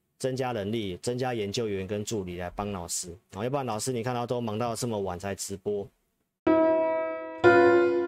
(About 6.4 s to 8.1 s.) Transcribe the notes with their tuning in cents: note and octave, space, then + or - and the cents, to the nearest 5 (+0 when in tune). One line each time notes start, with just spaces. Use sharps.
E4 -40 B4 +45
C#4 +0 F4 +0 B4 +0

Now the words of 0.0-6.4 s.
增加人力，增加研究员跟助理来帮老师哦，要不然老师你看到都忙到这么晚才直播。